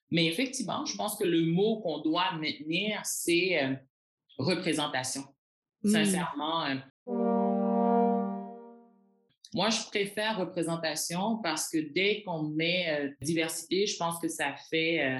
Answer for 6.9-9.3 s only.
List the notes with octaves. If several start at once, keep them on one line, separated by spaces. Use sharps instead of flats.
G3 A#3